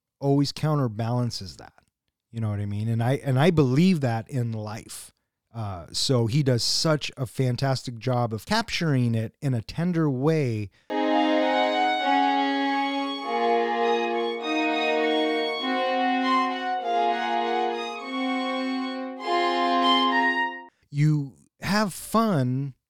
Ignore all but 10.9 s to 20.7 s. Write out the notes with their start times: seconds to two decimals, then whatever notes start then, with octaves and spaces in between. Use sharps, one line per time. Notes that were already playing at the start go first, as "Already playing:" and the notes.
Already playing: C4 D#4 G#4
11.13 F5
11.42 F#5
12.03 C#4 G#4
12.63 C#6
13.23 A#3 F4 G#4
13.83 D#6
14.13 C#6
14.42 A#3 D#4 F#4 D#6
14.73 D#6
15.03 C#6
15.62 C4 F#4
16.23 C6
16.52 F#5
16.82 A#3 F4 G#4 F5
17.12 F#5
17.43 F#5
17.73 D#6
18.03 C4 F#4 C#6
19.23 C4 F4 G#4 C6
19.83 C6
20.13 A#5